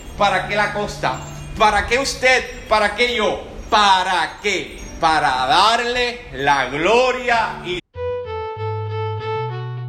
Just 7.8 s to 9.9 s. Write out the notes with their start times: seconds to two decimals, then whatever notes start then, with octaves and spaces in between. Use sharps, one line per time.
7.94 F2 B4
8.10 F#2
8.25 F2 A4
8.56 G#2 A4
8.88 A4
9.19 A2 A4
9.35 B2
9.50 F#4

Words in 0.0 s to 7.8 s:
¿Para qué la costa? ¿Para qué usted? ¿Para qué yo? ¿Para qué? Para darle la gloria y